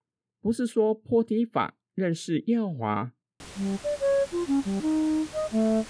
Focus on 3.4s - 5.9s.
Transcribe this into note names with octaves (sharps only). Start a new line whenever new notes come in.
G3
D5
C#5
F4
C#4
G3
D#4
D#5
A3